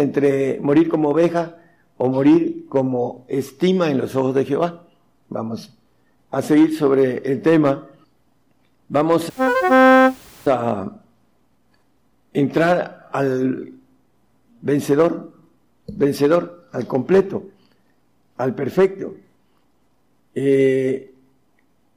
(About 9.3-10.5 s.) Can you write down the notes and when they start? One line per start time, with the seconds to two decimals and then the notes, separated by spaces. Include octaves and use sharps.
9.39 C4
9.47 B4
9.54 C5
9.62 F#4
9.70 C4